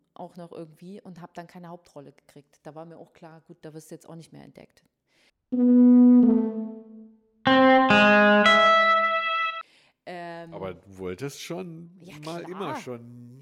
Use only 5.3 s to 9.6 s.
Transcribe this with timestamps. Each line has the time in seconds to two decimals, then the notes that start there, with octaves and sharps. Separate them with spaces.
5.53 B3
6.23 A3
7.47 C4
7.90 G#3
8.46 E5